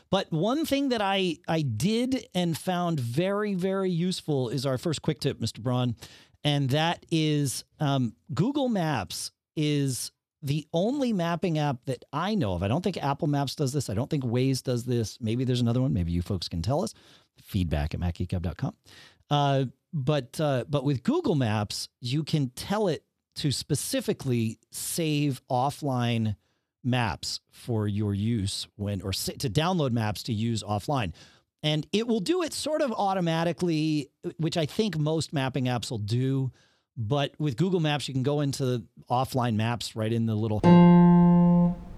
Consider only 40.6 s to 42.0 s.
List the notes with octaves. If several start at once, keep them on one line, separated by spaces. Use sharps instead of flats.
F3